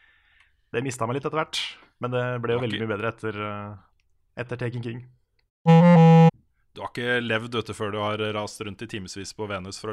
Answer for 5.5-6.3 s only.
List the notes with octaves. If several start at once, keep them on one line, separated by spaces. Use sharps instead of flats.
E3
F3
E3